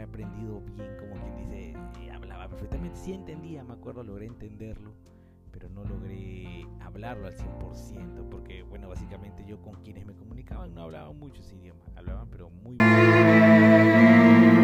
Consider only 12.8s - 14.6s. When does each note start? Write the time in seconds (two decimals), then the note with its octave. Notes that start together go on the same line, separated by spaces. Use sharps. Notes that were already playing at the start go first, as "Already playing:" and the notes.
Already playing: A2 E3 A3 F4
13.27 E4
13.91 A2 F3 A#3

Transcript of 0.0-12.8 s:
aprendido bien, como quien dice, eh, hablaba perfectamente, sí entendía, me acuerdo, logré entenderlo, pero no logré hablarlo al 100%, porque bueno, básicamente yo con quienes me comunicaban no hablaban mucho ese idioma, hablaban pero muy,